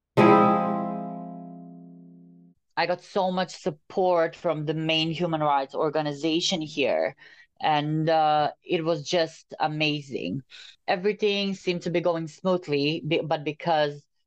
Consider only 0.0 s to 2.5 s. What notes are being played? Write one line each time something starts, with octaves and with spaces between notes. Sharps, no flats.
F3 G#3 C4 E4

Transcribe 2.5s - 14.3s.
I got so much support from the main human rights organization here. And uh, it was just amazing. Everything seemed to be going smoothly, but because